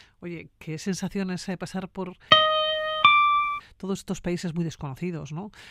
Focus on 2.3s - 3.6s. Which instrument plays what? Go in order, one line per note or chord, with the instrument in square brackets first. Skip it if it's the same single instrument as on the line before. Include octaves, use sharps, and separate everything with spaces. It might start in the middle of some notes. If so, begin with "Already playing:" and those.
[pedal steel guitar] D#5
D6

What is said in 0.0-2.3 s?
Oye, qué sensación es eh, pasar por